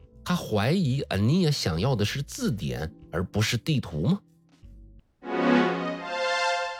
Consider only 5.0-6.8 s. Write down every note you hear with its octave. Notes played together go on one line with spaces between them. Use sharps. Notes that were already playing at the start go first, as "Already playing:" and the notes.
F3 G#3 B3 C#4 F#4
D#5
C5 F5 A5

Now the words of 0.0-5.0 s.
他怀疑安妮亚想要的是字典而不是地图吗？